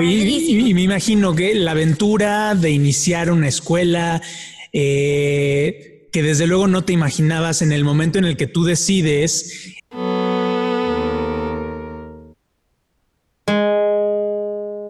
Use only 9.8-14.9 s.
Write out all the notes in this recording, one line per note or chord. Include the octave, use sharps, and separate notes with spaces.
F#3 B3 A4
D#2 A#4
G#3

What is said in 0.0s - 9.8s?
Y, y- y me imagino que la aventura de iniciar una escuela eh, que desde luego no te imaginabas en el momento en el que tú decides